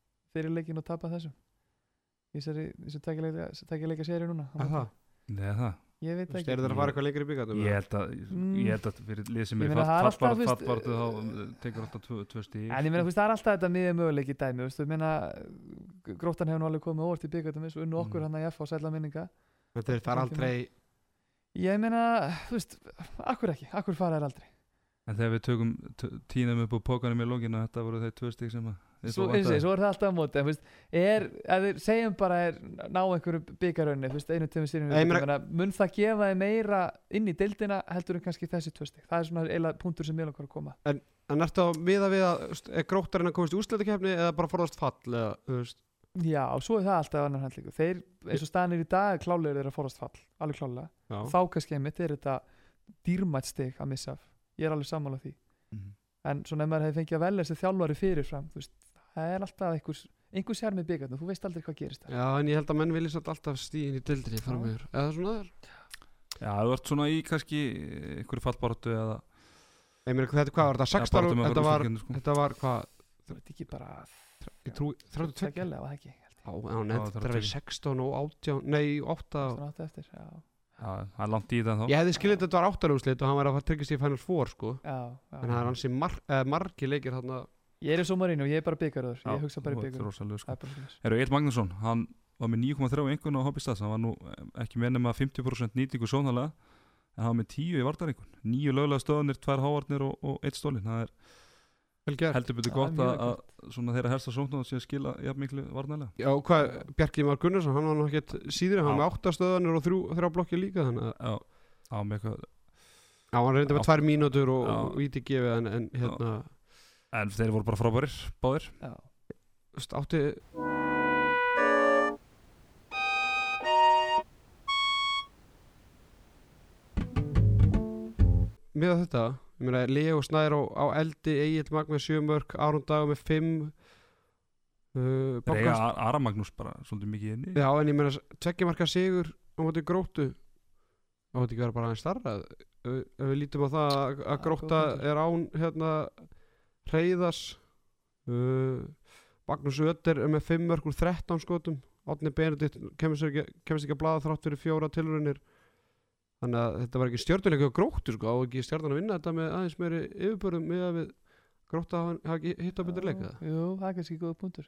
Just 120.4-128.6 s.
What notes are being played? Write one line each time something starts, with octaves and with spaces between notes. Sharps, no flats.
D2 B3 D#4 B4
A#3 D4 G#4 C#5 D5
G5 D#6
F#4 D#5 A#5
C#6
A#3 B3
D3 B3
G#1 F#2
G2 D#3
A3 F4
G#1 F2